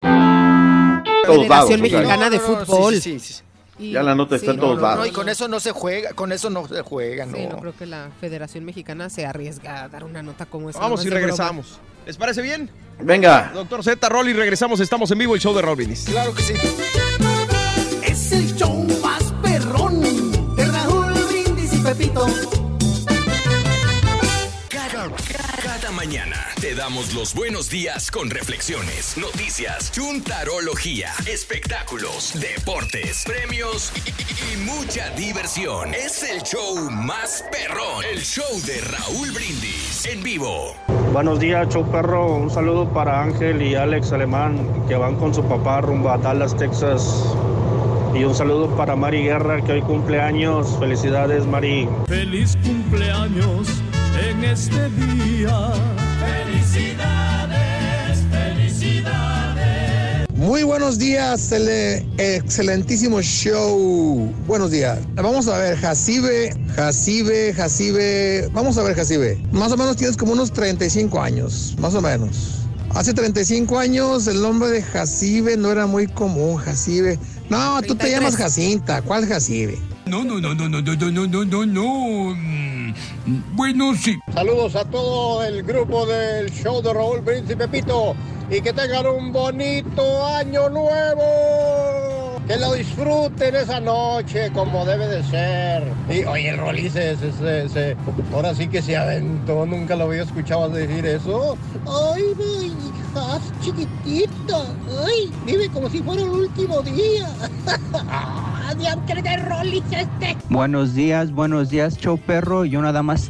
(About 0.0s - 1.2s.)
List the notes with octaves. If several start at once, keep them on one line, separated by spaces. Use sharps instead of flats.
F2 E3 F3 G4
E4
A4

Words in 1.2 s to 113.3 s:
todos lados. Mexicana de Fútbol. sí, sí, sí, sí. Y- Ya la nota está en No, todos no, lados. no, y con eso no se juega, con eso no se juega, no. Sí, no creo que la Federación Mexicana se arriesga a dar una nota como esa. Vamos y broma. regresamos. ¿Les parece bien? Venga. Doctor Z, Rolly, regresamos. Estamos en vivo, el show de Brindis. Claro que sí. Es el show más perrón de Raúl Brindis y Pepito. Cada, cada mañana te damos los buenos días con reflexiones, noticias, chuntarología, espectáculos, deportes, premios y, y- y mucha diversión. Es el show más perrón, el show de Raúl Brindis en vivo. Buenos días, show perro. Un saludo para Ángel y Alex Alemán que van con su papá rumbo a Dallas, Texas. Y un saludo para Mari Guerra que hoy cumple años. Felicidades, Mari. Feliz cumpleaños en este día. Felicidades, felicidades. Muy buenos días, el excelentísimo show. Buenos días. Vamos a ver, Jacibe, Jacibe, Jacibe. Vamos a ver, Jacibe. Más o menos tienes como unos 35 años, más o menos. Hace 35 años el nombre de Jacibe no era muy común, Jacibe. No, tú te llamas Jacinta. ¿Cuál Jacibe? No, no, no, no, no, no, no, no, no, no, no. Mm, Bueno, sí. Saludos a todo el grupo del show de Raúl Príncipe Pepito y que tengan un bonito año nuevo. Que lo disfruten esa noche como debe de ser. Y oye, el se- ahora sí que se aventó, nunca lo había escuchado decir eso. Ay, mi hija chiquitita. Ay, vive como si fuera el último día. Rolly este. Buenos días, buenos días, show perro. Yo nada más